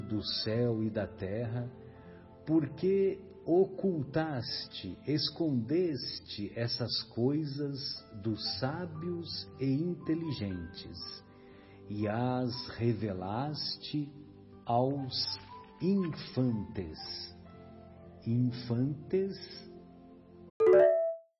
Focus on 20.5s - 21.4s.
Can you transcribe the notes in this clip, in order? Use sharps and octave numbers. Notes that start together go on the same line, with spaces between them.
A4
F#4
D5
E5